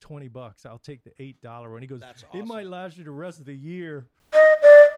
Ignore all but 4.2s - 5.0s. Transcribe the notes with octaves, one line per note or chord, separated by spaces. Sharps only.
D#5
D5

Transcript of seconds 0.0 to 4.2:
twenty bucks. I'll take the eight dollar one." He goes, That's "It might last you the rest of the year,